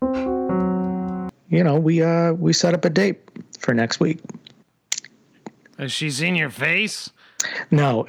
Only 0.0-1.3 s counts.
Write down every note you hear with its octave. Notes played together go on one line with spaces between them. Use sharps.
C4
F#4
F#3